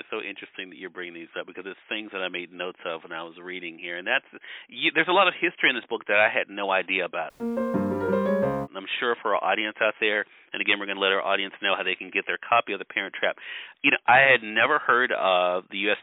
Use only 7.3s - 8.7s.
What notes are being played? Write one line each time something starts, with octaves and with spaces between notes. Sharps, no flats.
A#3
A#3 C5
G2
G3
A#4
G3 C5
G#3 C#5
C#2 C5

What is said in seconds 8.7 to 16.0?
and I'm sure for our audience out there, and again, we're going to let our audience know how they can get their copy of The Parent Trap. You know, I had never heard of the U.S.